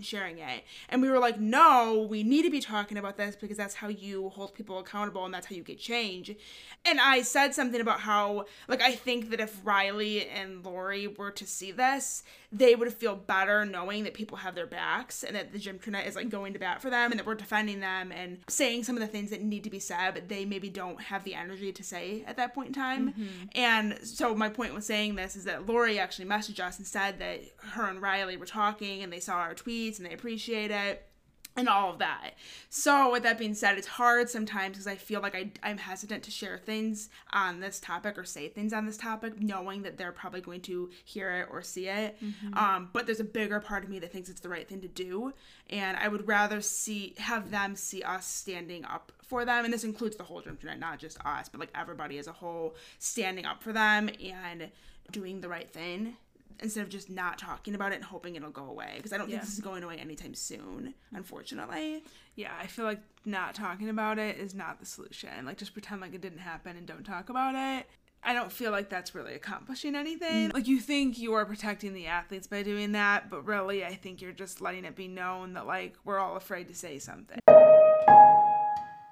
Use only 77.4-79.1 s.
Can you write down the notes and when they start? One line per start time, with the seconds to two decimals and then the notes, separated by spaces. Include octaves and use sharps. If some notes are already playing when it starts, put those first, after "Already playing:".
77.48 D#5
78.08 G#5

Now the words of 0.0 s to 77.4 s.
sharing it. And we were like, no, we need to be talking about this because that's how you hold people accountable and that's how you get change. And I said something about how, like, I think that if Riley and Laurie were to see this, they would feel better knowing that people have their backs and that the Gymternet is like going to bat for them and that we're defending them and saying some of the things that need to be said, but they maybe don't have the energy to say at that point in time. Mm-hmm. And so my point with saying this is that Laurie actually messaged us and said that her and Riley were talking and they saw our tweets and they appreciate it and all of that. So, with that being said, it's hard sometimes because I feel like I, I'm hesitant to share things on this topic or say things on this topic, knowing that they're probably going to hear it or see it. Um, but there's a bigger part of me that thinks it's the right thing to do, and I would rather see have them see us standing up for them, and this includes the whole internet, not just us, but like everybody as a whole standing up for them and doing the right thing instead of just not talking about it and hoping it'll go away because I don't Yeah. think this is going away anytime soon, unfortunately. Yeah, I feel like not talking about it is not the solution. Like just pretend like it didn't happen and don't talk about it. I don't feel like that's really accomplishing anything. Like you think you are protecting the athletes by doing that, but really I think you're just letting it be known that like we're all afraid to say something.